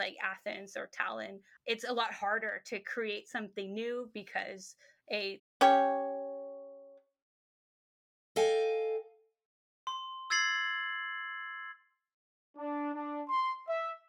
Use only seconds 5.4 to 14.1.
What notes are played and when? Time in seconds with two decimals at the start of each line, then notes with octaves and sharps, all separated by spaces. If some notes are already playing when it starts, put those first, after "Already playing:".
5.61 C#4 G4 C#5
8.36 A4 D#5 F5 G5 G#5
9.87 C6
10.30 E6 G#6 A6 C7 F#7
12.57 D4
12.93 D4
13.29 C6
13.67 E5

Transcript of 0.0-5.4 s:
like Athens or Tallinn, it's a lot harder to create something new because a